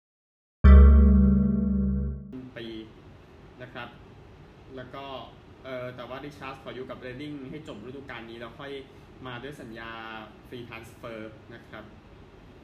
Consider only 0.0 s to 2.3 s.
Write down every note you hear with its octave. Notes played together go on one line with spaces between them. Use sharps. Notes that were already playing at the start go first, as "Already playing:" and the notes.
C#2 G3 A3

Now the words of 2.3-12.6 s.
ปีนะครับแล้วก็เออแต่ว่าริชาร์ดส์ขออยู่กับเรดดิ้งให้จบฤดูกาลนี้แล้วค่อยมาด้วยสัญญาฟรีทรานสเฟอร์นะครับ